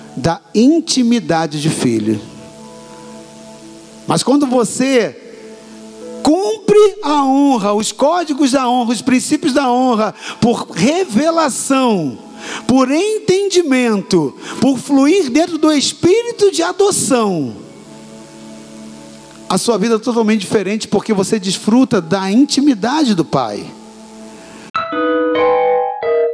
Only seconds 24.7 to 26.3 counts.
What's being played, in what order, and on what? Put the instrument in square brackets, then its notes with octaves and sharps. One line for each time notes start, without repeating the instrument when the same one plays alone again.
[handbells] E5 B6 [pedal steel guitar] E6
[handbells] D4 D#4 D#6 [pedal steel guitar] B4
[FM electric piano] B4 C6 C#7 [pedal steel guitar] D#5 G5 [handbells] G#5 G#6
[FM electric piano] A#4 D#5 [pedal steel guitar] E5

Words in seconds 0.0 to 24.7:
da intimidade de filho. Mas quando você cumpre a honra, os códigos da honra, os princípios da honra, por revelação, por entendimento, por fluir dentro do espírito de adoção, a sua vida é totalmente diferente porque você desfruta da intimidade do Pai.